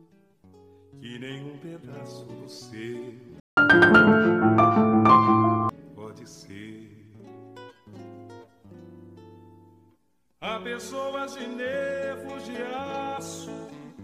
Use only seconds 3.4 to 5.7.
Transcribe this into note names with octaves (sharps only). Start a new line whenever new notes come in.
D4 F6
F3 G6
G6
A3 F6
A3
F3
A2
F4 D6
A3
A2
D6
A2 C6
A2
F4